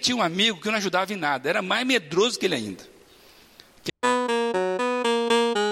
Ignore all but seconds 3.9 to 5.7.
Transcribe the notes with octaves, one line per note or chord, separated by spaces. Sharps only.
B3
A#3
F#3
B3
A#3
A#3
G#3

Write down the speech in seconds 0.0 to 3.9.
tinha um amigo que não ajudava em nada, era mais medroso que ele ainda, que